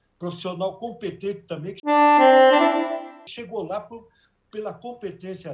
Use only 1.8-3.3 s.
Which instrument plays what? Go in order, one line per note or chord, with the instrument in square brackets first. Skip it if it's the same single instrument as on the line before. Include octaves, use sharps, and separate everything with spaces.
[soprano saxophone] D4
C4
D4
E4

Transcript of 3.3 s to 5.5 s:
chegou lá por, pela competência